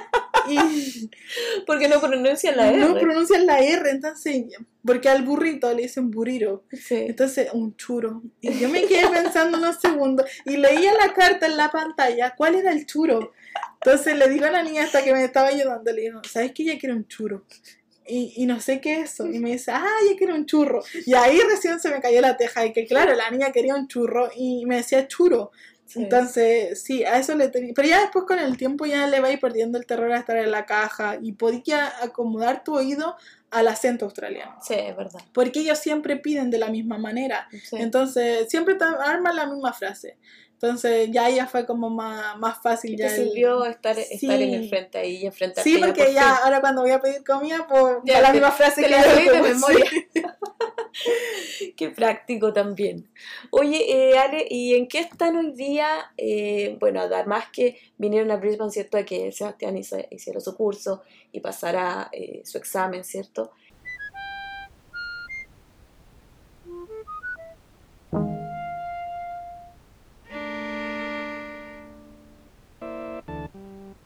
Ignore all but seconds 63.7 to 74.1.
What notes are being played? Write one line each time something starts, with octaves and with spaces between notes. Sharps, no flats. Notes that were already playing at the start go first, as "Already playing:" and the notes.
B6
G#6
G5
F6
C7
F4
A4
D#6
F#6
E5
E2 D#3 G#3 F5
A3 D4 A#4
A#3 E4 C5 D5 E5
D2 E3 D4 A4 A5
G3